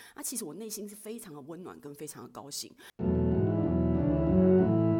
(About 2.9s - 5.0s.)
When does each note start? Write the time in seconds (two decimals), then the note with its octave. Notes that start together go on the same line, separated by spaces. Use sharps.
2.99 E2 B2 F#3 A3
3.15 A3
3.31 G#2 E3 F#4
3.47 E4
3.57 D4
3.63 E2 B2 F#3 E4
3.95 D2 C#3 E3 D4
4.12 E4
4.27 F#2 C#3 F#3 E4
4.43 F#4
4.58 A2 E3 E4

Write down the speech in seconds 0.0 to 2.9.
那其实我内心是非常的温暖跟非常的高兴。